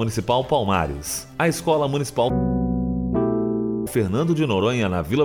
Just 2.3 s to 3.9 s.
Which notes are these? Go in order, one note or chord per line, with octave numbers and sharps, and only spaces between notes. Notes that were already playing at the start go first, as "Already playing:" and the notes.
Already playing: C2 C3 F#3 B3
B2 A3 E4 G4